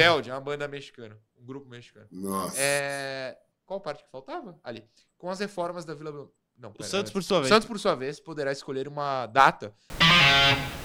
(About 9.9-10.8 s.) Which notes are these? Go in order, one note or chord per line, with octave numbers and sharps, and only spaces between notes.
E3
F3
C#3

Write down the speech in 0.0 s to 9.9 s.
Rebelde, é uma banda mexicana. Um grupo mexicano. Nossa. É... Qual parte que faltava? Ali. Com as reformas da Vila Não, O pera, Santos, é. por sua O vez. Santos, por sua vez, poderá escolher uma data